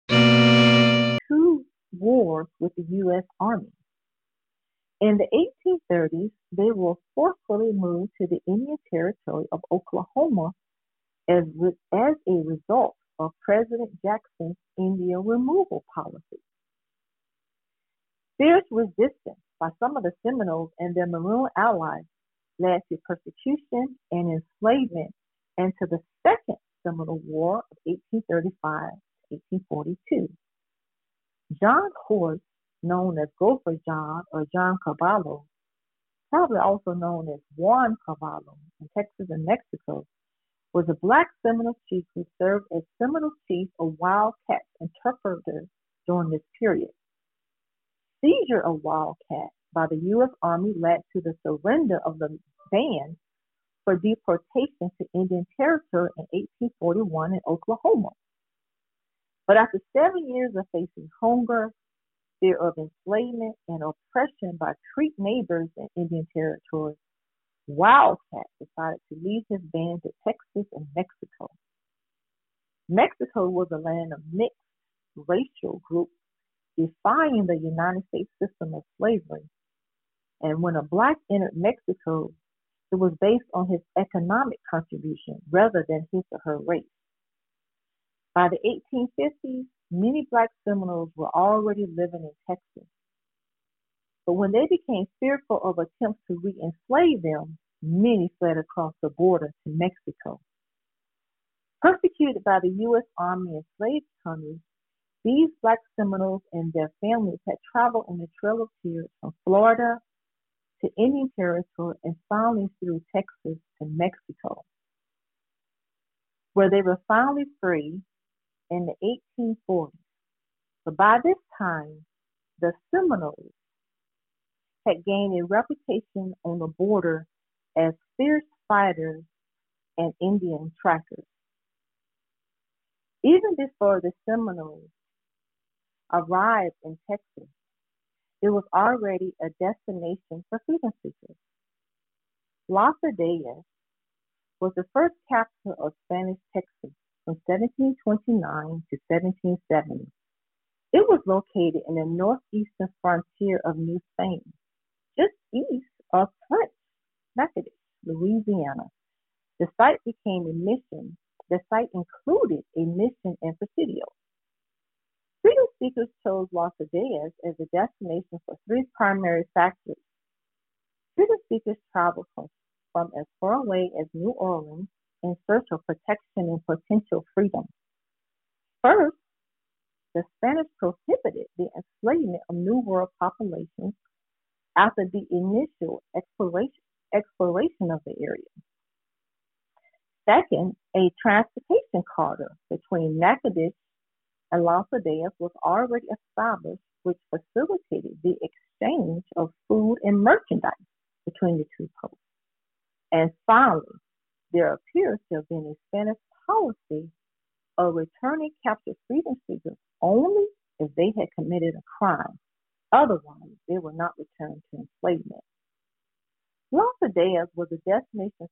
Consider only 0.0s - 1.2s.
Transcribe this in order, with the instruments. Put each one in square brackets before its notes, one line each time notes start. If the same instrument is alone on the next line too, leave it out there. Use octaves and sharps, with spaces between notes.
[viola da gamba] B2 A#3 D5